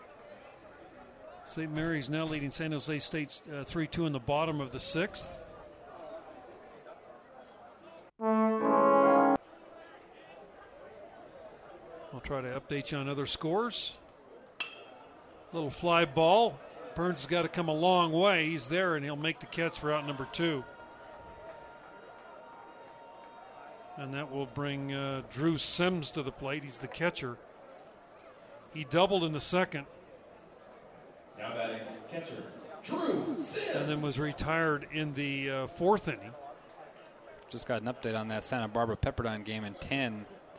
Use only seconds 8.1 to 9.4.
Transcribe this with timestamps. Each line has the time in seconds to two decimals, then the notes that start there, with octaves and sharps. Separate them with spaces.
8.22 A3
8.60 E3 G#3 C#4
9.03 D#3 F5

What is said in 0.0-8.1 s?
St. Mary's now leading San Jose State 3 2 in the bottom of the sixth.